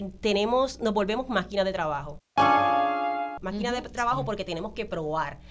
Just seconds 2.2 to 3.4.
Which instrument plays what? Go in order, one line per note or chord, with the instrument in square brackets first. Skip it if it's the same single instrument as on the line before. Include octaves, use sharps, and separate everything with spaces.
[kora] C#4 D4 A4 [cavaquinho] F4 G#4 C#5 [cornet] F5 [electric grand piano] G#5